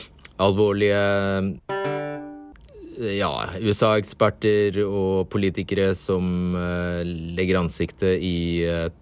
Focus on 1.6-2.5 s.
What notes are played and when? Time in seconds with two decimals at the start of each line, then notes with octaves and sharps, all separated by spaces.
1.69 G3
1.84 D3